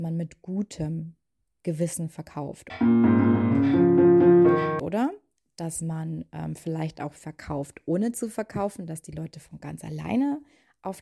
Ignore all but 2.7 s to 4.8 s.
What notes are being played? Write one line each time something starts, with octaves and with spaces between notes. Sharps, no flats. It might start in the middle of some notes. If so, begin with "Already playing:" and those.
A#2
G#2
A#2
A#2
C#3
F3
F3
F3
D#3